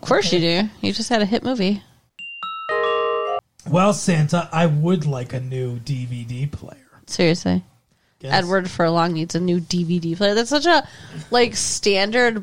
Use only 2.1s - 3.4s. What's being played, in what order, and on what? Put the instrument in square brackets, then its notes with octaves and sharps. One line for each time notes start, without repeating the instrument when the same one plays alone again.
[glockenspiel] F7
E6
[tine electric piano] G#4 D#5 [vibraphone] A#4 C6
[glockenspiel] D6 F7
[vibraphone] C5 F5 F#5